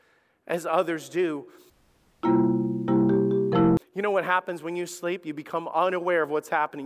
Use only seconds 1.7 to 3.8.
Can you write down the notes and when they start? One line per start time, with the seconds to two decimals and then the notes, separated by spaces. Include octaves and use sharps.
2.23 C3 G3 A#3 E4 F4
2.88 C3 G3 A#3 E4 G4
3.09 G4
3.31 G4
3.52 C3 F3 A3 E4 A#4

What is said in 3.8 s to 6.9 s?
you know what happens when you sleep? You become unaware of what's happening.